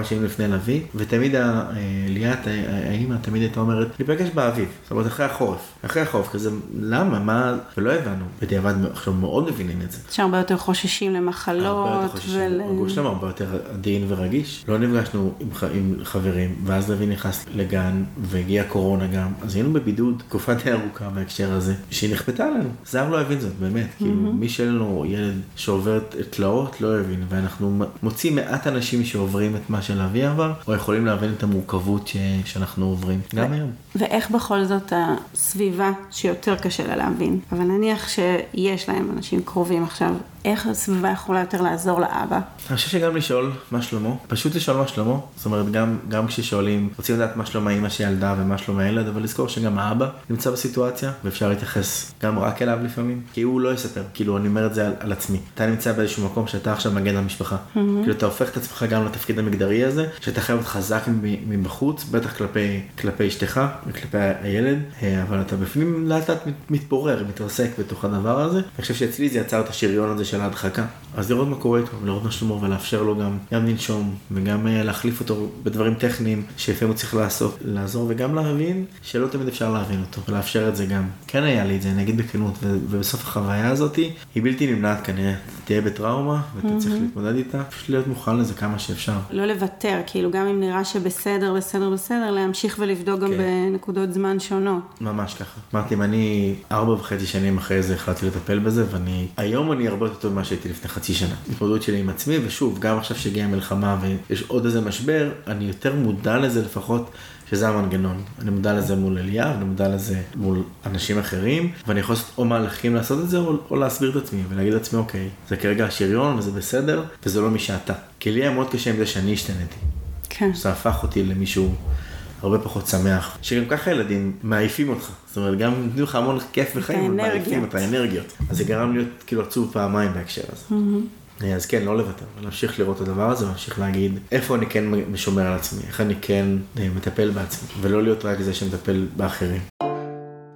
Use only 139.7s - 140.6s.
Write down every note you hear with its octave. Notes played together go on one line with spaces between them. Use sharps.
D3 F4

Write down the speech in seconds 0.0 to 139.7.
שנים לפני לוי, ותמיד היה אה, ליאת, האמא תמיד הייתה אומרת, ניפגש באביב, זאת אומרת אחרי החורף, אחרי החורף, כזה, למה, מה, ולא הבנו, בדיעבד עכשיו מאוד מבינים את זה. שהרבה יותר חוששים למחלות. הרבה יותר חוששים, הגוף שלנו הרבה יותר עדין ורגיש. לא נפגשנו עם, עם חברים, ואז לוי נכנס לגן, והגיע קורונה גם, אז היינו בבידוד תקופה די ארוכה בהקשר הזה, שהיא נכפתה עלינו. זר לא הבין זאת, באמת, mm-hmm. כאילו, מי שאין לו ילד שעובר תלאות, לא הבין, ואנחנו מוצאים מעט אנשים שעוברים את מה שלוי עבר, או יכולים להבין את המורכבות ש... שאנחנו עוברים, גם היום. ואיך בכל זאת הסביבה שיותר קשה לה להבין, אבל נניח שיש להם אנשים קרובים עכשיו, איך הסביבה יכולה יותר לעזור לאבא? אני חושב שגם לשאול מה שלמה, פשוט לשאול מה שלמה, זאת אומרת גם, גם כששואלים, רוצים לדעת מה שלום האמא שילדה ומה שלום הילד, אבל לזכור שגם האבא נמצא בסיטואציה, ואפשר להתייחס גם רק אליו לפעמים, כי הוא לא יספר, כאילו אני אומר את זה על, על עצמי, אתה נמצא באיזשהו מקום שאתה עכשיו מגן על משפחה, mm-hmm. כאילו אתה הופך את עצמך גם לתפקיד המגדרי הזה, שאתה חייב להיות חזק מבחוץ, בטח כלפי, כלפי אשתך וכלפי הילד, אה, אבל אתה בפנים לאט לאט מתפורר, מתרסק בתוך הדבר הזה, אני חושב שאצלי זה יצר את השריון הזה של ההדחקה. אז לראות מה קורה איתו, לראות מה שלמה ולאפשר לו גם, גם לנשום וגם אה, להחליף אותו בדברים טכניים שלפעמים הוא צריך לעשות, לעזור וגם להבין שלא תמיד אפשר להבין אותו ולאפשר את זה גם. כן היה לי את זה, אני אגיד בכנות, ובסוף החוויה הזאתי היא בלתי נמנעת כנראה. תהיה בטראומה ואתה mm-hmm. צריך להתמודד איתה, פשוט להיות מוכן לזה כמה שאפשר. לא לוותר, כאילו גם אם נראה שבסדר, בסדר, בסדר, להמשיך ולבדוק כן. גם בנקודות זמן שונות. ממש ככה. אמרתי, אני ארבע וחצי שנים אחרי זה החלטתי לטפל בזה, ואני, היום אני הרבה יותר טוב ממה שהייתי לפני חצי שנה. התמודדות שלי עם עצמי, ושוב, גם עכשיו שהגיעה מלחמה ויש עוד איזה משבר, אני יותר מודע לזה לפחות. שזה המנגנון. אני מודע לזה מול אליה, אני מודע לזה מול אנשים אחרים, ואני יכול לעשות או מהלכים לעשות את זה, או, או להסביר את עצמי, ולהגיד לעצמי, אוקיי, זה כרגע השריון, וזה בסדר, וזה לא מי שאתה. כי לי היה מאוד קשה עם זה שאני השתניתי. כן. זה הפך אותי למישהו הרבה פחות שמח, שגם ככה ילדים מעייפים אותך. זאת אומרת, גם נותנים לך המון כיף וחיים, אבל מעייפים את האנרגיות. אז זה גרם להיות כאילו עצוב פעמיים בהקשר הזה. Mm-hmm. אז כן, לא לוותר, להמשיך לראות את הדבר הזה, להמשיך להגיד איפה אני כן משומר על עצמי, איך אני כן אה, מטפל בעצמי, ולא להיות רק זה שמטפל באחרים.